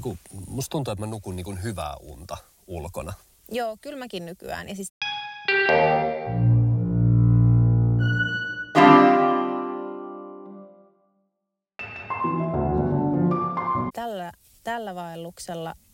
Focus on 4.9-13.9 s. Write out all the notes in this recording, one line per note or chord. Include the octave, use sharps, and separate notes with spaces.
G#5
G4
D#2
A#1
A#1
F#6
G3 C4 D4 F4 G4 D#5
E7
E7
C6
E3
E5
D2
G1
D3
F3
D6
C6
B1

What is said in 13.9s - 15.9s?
tällä, tällä vaelluksella